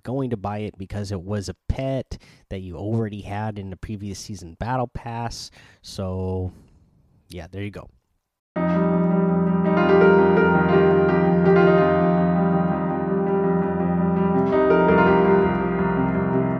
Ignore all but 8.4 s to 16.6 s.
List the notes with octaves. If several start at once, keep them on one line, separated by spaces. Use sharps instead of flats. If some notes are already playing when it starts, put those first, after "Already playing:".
F2 D#4
G3
F2
G3
F2
G3
G3 D#4
F4
F2
G4
G3 A#4
F2
F2 A#4
D#3
F4
D#3 G4
D#3
F2 G4
F2
D#3 G4
F4
D#3 D#4
F2 F4
F2
F2
G3
D#3
F2
F2
G3
G3
F2
F2
F2
G3
G3
C3
C2 D#4
F3 A#4
C2 A#4
F4
C2 G4
C2
C2
F3
C2
C3
C2
C3